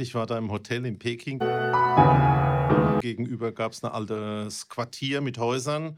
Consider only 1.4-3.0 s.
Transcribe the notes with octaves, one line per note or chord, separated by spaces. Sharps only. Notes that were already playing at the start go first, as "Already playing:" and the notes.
Already playing: B2 A3 F#5
B5
D#2 C#3 E3 B3 G#5
E2 D#3 G#3 B3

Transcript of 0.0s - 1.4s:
Ich war da im Hotel in Peking.